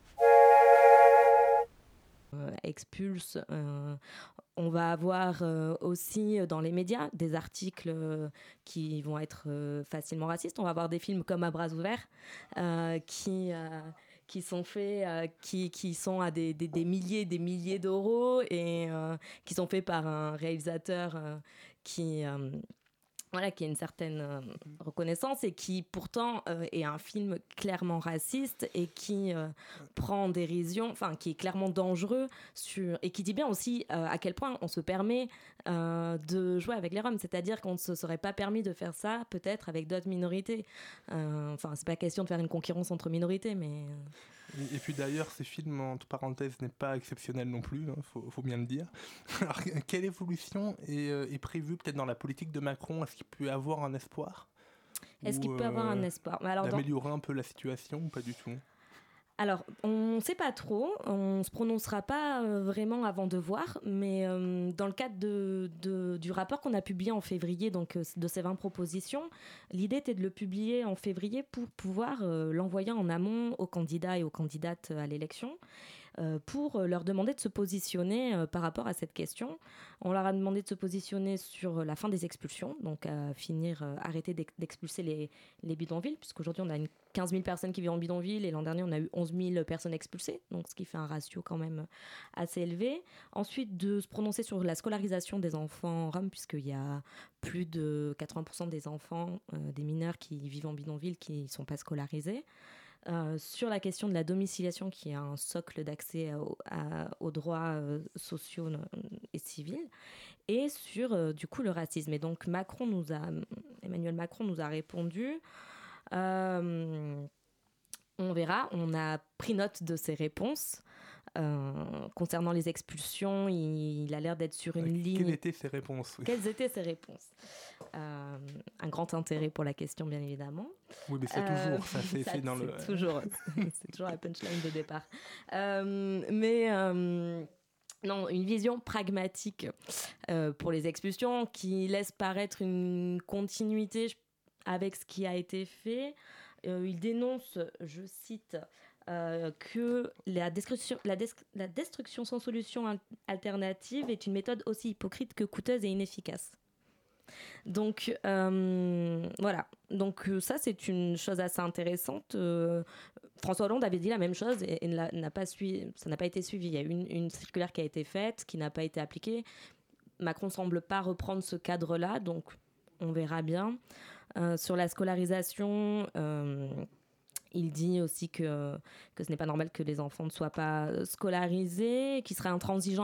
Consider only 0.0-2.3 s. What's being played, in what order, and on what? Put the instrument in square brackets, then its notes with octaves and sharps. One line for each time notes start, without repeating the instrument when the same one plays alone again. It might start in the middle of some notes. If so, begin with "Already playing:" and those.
[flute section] A#4 C#5 F5 G#5